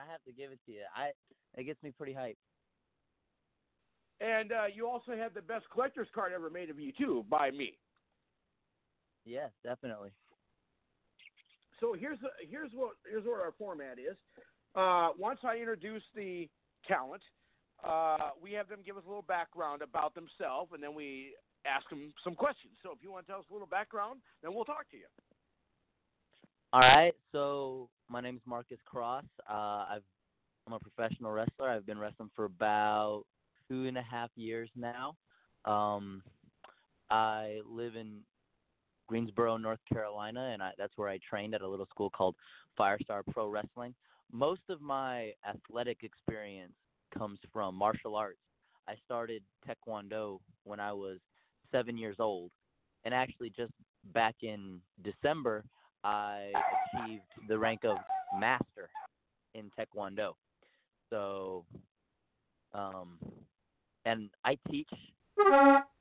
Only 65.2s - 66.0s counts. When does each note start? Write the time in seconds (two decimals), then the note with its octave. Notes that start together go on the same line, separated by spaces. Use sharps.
65.39 G#4
65.44 G4
65.49 C#4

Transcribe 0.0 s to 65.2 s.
I have to give it to you. I it gets me pretty hyped. And uh, you also had the best collector's card ever made of you, too, by me. Yes, definitely. So here's here's what here's what our format is. Uh, once I introduce the talent, uh, we have them give us a little background about themselves, and then we ask them some questions. So if you want to tell us a little background, then we'll talk to you. All right. So my name is Marcus Cross. Uh, I've I'm a professional wrestler. I've been wrestling for about two and a half years now. Um, I live in Greensboro, North Carolina, and I, that's where I trained at a little school called Firestar Pro Wrestling. Most of my athletic experience comes from martial arts. I started Taekwondo when I was seven years old, and actually just back in December, I achieved the rank of master in Taekwondo. So, um, and I teach